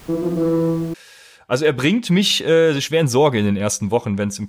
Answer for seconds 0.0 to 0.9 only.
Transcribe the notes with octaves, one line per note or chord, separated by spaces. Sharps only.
E3
F3
E3